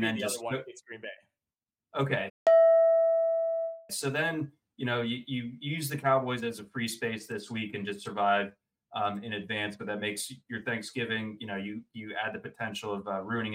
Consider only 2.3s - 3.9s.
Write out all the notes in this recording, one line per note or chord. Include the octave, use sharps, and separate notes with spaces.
E5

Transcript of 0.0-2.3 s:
then the just one against Green Bay. Okay,